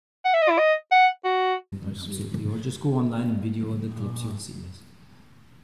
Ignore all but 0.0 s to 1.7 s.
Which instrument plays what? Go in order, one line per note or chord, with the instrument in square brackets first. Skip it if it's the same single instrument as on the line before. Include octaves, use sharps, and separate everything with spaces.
[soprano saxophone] F#5
E5
D#5
E4
D#5
F#5
F#4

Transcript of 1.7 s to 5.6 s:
I see. absolutely. Or just go online and video the clips, Ah. you'll see this.